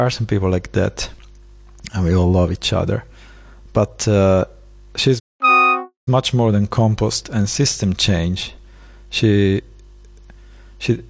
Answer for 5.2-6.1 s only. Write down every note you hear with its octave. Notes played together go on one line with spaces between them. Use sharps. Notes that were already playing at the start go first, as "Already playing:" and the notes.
C4 F#4 D#6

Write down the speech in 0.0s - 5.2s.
are some people like that, and we all love each other. But uh, she's